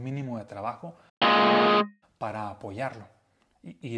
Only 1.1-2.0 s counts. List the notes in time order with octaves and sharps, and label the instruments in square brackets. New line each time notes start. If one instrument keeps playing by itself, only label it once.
[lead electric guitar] A#2 G#3